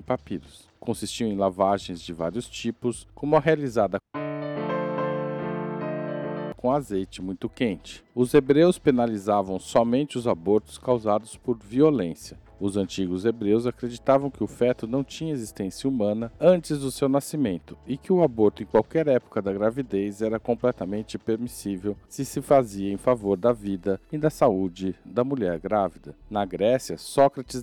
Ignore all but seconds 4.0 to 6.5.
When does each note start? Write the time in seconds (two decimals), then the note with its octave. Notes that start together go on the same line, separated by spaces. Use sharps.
4.14 D3 D#5
4.42 D5
4.56 F3 A3
4.69 C5
4.97 D3 C5
5.39 F3 A3
5.81 D3 D#5
6.08 D5
6.22 F3 A3
6.37 D5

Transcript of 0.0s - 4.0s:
papiros. Consistiam em lavagens de vários tipos, como a realizada